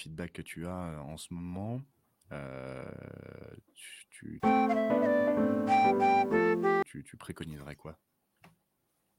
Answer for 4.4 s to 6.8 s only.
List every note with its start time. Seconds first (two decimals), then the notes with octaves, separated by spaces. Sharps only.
4.43 A3 C4 G5
4.69 F5
4.75 E5
4.90 B3 D4
5.01 E5
5.06 D5
5.27 D4
5.37 A3 C4
5.68 G5
5.84 G3 B3
6.00 G5
6.31 F3 A3 A4
6.62 G4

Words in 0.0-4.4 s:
feedbacks que tu as en ce moment, tu,